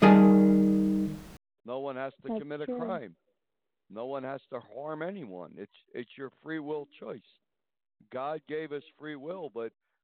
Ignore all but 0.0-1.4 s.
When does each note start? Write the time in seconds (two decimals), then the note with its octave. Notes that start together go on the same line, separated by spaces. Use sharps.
0.02 D#3 G3 G#4 A#4 G#5 A5